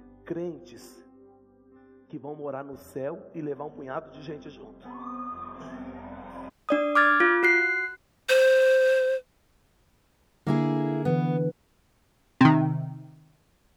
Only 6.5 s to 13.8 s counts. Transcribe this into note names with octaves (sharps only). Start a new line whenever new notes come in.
D4 D5 D#6
D6 F6 G#6 A6
F4
F#4 F#6 C7
C5
D3 A#3 E4 G#4
D3 E3 B3 B4
C3 D#3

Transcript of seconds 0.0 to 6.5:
crentes que vão morar no céu e levar um punhado de gente junto.